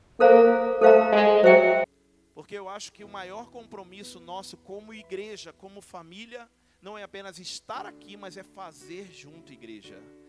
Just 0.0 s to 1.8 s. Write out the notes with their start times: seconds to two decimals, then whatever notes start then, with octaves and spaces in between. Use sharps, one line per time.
0.20 A#3 A4 C5 F5 A#5
0.81 A3 A4 C5 F5 A#5
1.12 G#3
1.43 F#3 C5 E5 G5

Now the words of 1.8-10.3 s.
Porque eu acho que o maior compromisso nosso como igreja, como família, não é apenas estar aqui, mas é fazer junto, igreja.